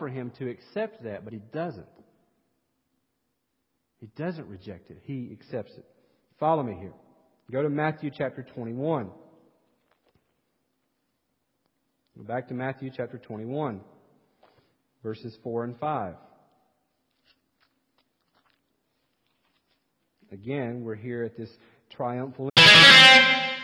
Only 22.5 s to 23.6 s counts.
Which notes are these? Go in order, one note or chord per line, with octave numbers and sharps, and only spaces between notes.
E3
G#3
E3
C#4
C4